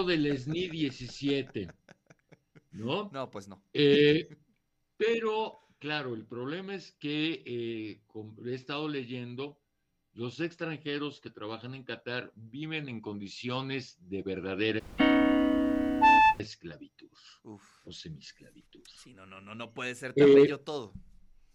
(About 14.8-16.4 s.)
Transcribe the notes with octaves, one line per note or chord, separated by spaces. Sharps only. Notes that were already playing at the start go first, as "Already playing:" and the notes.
B3 C#4 D#4
A5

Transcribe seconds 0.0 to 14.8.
del SNI 17. ¿No? No, pues no. Eh, pero, claro, el problema es que eh, he estado leyendo, los extranjeros que trabajan en Qatar viven en condiciones de verdadera